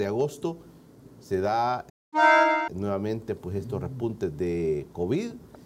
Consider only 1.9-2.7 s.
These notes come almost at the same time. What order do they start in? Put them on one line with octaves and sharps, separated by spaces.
D#4 F5 E4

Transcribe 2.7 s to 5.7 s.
nuevamente pues estos repuntes de COVID